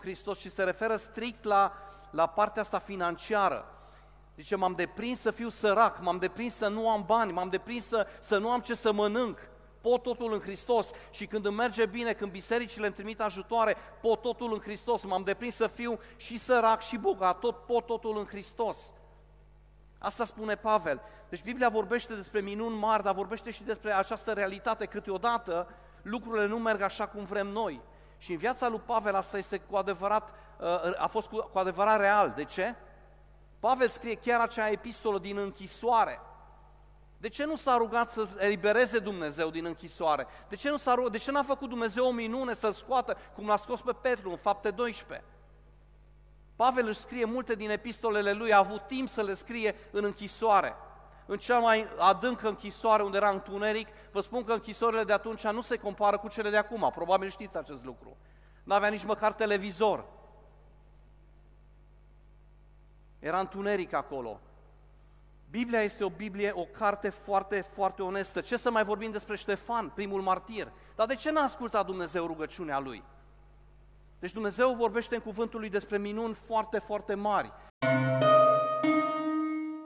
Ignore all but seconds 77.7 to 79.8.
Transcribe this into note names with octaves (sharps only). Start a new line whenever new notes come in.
C3
D#5
D#4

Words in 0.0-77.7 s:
Hristos, ci se referă strict la, la partea asta financiară. Zice, m-am deprins să fiu sărac, m-am deprins să nu am bani, m-am deprins să, să nu am ce să mănânc pot totul în Hristos și când îmi merge bine, când bisericile îmi trimit ajutoare, pot totul în Hristos, m-am deprins să fiu și sărac și bogat, tot pot totul în Hristos. Asta spune Pavel. Deci Biblia vorbește despre minuni mari, dar vorbește și despre această realitate. Câteodată lucrurile nu merg așa cum vrem noi. Și în viața lui Pavel asta este cu adevărat, uh, a fost cu adevărat real. De ce? Pavel scrie chiar acea epistolă din închisoare. De ce nu s-a rugat să elibereze Dumnezeu din închisoare? De ce nu s-a rugat? De ce n-a făcut Dumnezeu o minune să-l scoată, cum l-a scos pe Petru în fapte 12? Pavel își scrie multe din epistolele lui, a avut timp să le scrie în închisoare. În cea mai adâncă închisoare unde era întuneric, vă spun că închisorile de atunci nu se compară cu cele de acum, probabil știți acest lucru. Nu avea nici măcar televizor. Era întuneric acolo. Biblia este o Biblie, o carte foarte, foarte onestă. Ce să mai vorbim despre Ștefan, primul martir? Dar de ce n-a ascultat Dumnezeu rugăciunea lui? Deci Dumnezeu vorbește în cuvântul lui despre minuni foarte, foarte mari.